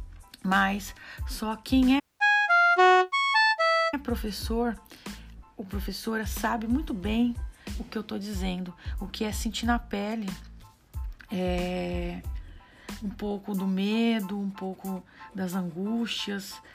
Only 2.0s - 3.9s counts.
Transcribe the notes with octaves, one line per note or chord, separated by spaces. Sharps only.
G#5
F5
F#4
C#6
A5
E5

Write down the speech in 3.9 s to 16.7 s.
é professor, o professora sabe muito bem o que eu estou dizendo, o que é sentir na pele é, um pouco do medo, um pouco das angústias,